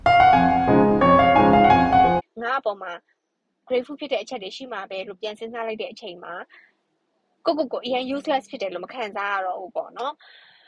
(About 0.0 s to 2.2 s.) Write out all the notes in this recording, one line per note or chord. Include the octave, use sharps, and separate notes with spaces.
F5
F#5
F2 G#5
C#3 F3 G#3 D#4
F2 C#5
F5
C#3 F3 G#3 D#4 G#5
F5
F#5
F2 G#5
F#5
F3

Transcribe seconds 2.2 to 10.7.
ငါအပေါ်မှာ grateful ဖြစ်တဲ့အချက်တွေရှိမှာပဲလို့ပြန်စဉ်းစားလိုက်တဲ့အချိန်မှာ ကိုကိုကိုအရင် useless ဖြစ်တယ်လို့မခံစားရတော့ဘူးပေါ့နော်